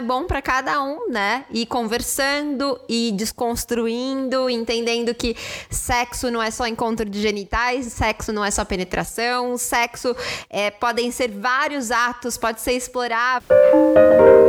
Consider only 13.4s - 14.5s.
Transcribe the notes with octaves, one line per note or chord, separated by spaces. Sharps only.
C5 D5
D#4
C5 D#5
D#5
G4 A#4
C5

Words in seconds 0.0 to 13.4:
bom para cada um, né? E conversando e desconstruindo, entendendo que sexo não é só encontro de genitais, sexo não é só penetração, sexo é, podem ser vários atos, pode ser explorar